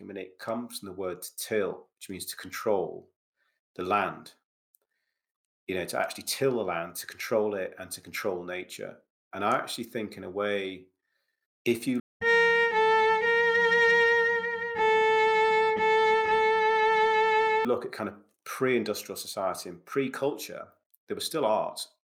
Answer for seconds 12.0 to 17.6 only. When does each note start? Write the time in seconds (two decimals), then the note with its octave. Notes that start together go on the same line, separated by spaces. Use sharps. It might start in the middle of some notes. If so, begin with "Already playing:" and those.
12.24 A#4
12.74 A4
13.25 A#4
14.77 A4
15.79 A4
16.29 A4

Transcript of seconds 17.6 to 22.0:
look at kind of pre industrial society and pre culture, there was still art.